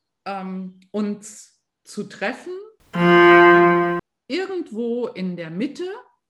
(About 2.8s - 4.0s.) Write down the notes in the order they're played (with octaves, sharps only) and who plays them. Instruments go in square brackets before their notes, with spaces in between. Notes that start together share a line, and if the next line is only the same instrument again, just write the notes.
[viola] F3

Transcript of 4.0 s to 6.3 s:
irgendwo in der Mitte,